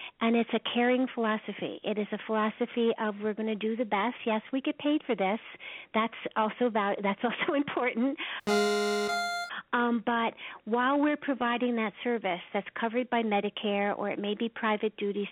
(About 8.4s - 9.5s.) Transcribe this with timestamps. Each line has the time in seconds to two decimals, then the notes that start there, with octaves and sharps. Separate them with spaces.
8.47 G#3 G#4 F5
9.09 F5